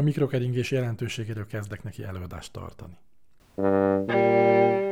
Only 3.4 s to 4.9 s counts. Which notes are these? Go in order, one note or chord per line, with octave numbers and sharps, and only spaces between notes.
G2
A#2 G3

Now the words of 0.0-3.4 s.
mikrokeringés jelentőségéről kezdek neki előadást tartani.